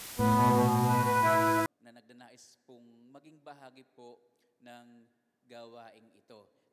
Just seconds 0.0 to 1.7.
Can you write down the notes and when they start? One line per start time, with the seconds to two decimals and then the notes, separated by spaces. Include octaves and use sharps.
0.19 A2 B3
0.36 B2
0.54 B2
0.71 B2
0.88 B4
1.06 B4
1.23 E4
1.41 B4